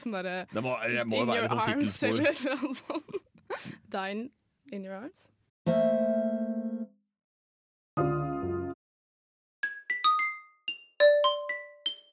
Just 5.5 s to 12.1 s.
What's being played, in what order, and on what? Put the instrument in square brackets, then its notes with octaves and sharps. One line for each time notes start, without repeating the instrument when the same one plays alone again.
[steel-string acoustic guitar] A3 A#3 C5 E5
[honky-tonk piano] C#2 F4 D#6 [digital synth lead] D3
[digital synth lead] F#2
[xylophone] G#6
B6
D#6
C7
F7
D5
C6
B6
G7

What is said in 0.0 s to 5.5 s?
sånn derre In være your arms, eller noe sånt. Dine in your arms?